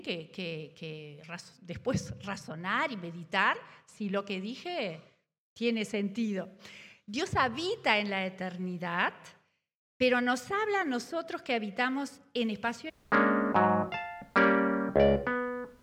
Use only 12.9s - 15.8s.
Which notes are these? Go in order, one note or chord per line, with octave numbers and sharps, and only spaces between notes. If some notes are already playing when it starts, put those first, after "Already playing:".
G#3 A#3 C#4 D4
G#2 F#3
F5 A5
G3 A#3 C#4 G4 D5
C#2 D5
B3